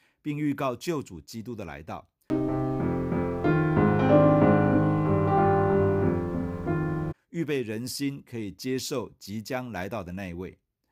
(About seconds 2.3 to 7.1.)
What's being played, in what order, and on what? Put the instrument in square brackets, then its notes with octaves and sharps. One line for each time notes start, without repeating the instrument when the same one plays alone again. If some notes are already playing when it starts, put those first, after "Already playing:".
Already playing: [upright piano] C3 D#4
C3
F2
F2
D#3 F4
G#2
C4
D#3 D4
G#2
D#3
G2
G4
G2 F4
G2
F2
F2
D#3 F4